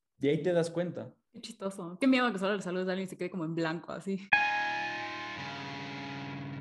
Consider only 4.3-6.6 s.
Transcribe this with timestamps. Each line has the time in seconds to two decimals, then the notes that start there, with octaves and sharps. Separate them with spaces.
4.33 D#4 F4 G#5
5.36 G2 C#3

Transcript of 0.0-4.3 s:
de ahí te das cuenta. Qué chistoso. Qué miedo que solo le saludes a alguien y se quede como en blanco, así,